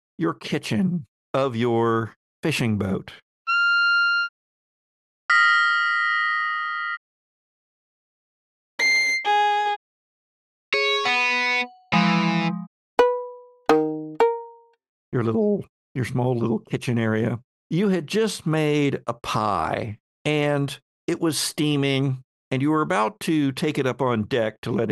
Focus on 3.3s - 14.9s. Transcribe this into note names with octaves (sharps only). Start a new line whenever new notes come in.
F6
D#6 F6 A#6 B6
C7
G#4
G#4 C#5
B3 F#5
E3 F3 G#3
B4
D#3
A#4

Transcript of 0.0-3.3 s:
your kitchen of your fishing boat,